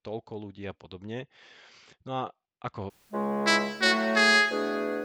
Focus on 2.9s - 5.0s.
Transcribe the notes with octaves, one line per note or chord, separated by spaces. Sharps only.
C#2 C#3 G#3
E4
A2 F#3 A3 F#4
G#4
E2 B2 A3 D4 G#4